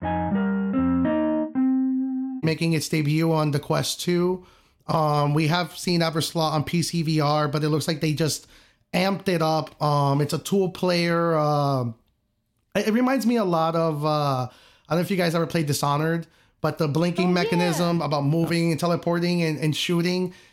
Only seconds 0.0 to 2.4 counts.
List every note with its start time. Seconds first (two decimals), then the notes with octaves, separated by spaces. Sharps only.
0.02 F2 D#4 G#5
0.31 G3 A#4
0.73 F2 C4
1.05 A#3 D#4 D#5
1.55 C4